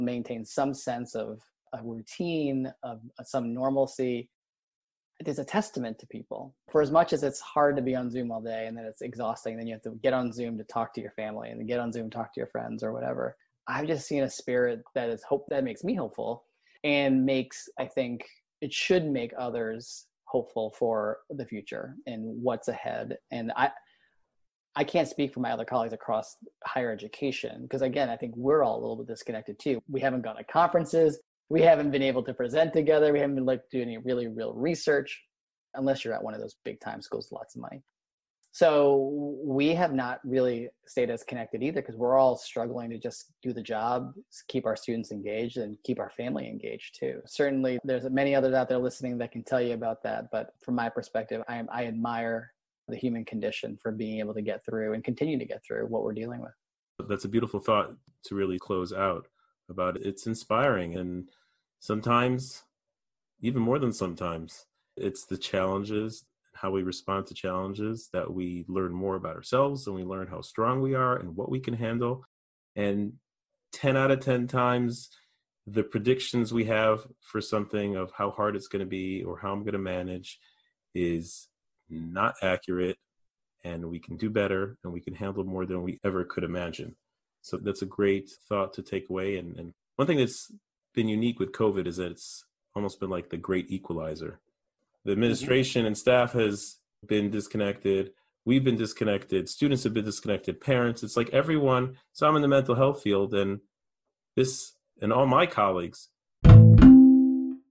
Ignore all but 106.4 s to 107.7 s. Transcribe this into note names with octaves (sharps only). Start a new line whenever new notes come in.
A2 E3
C4 E4